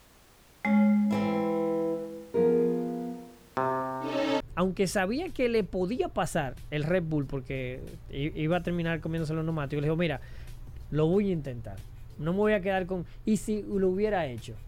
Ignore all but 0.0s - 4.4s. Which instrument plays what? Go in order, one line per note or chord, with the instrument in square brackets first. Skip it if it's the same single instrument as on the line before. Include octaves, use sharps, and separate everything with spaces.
[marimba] G#3 [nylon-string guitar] C#4
[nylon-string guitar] E3 C4 E4
F3 B3 F4 G#4 A#4
[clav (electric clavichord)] C3
[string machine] C#4 D#4 A4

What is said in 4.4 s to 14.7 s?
aunque sabía que le podía pasar el Red Bull, porque iba a terminar comiéndose los neumáticos, le dijo, mira, lo voy a intentar. No me voy a quedar con... ¿Y si lo hubiera hecho?